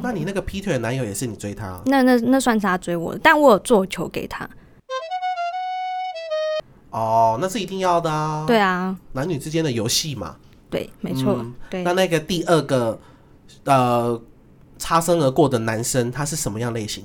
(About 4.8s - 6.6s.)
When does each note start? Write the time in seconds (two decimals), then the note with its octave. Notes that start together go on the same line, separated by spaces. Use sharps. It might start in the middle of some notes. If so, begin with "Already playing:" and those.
4.89 C5
5.00 E5
5.09 F#5
5.20 F#5
5.35 F5
5.51 F#5
6.13 E5
6.29 D#5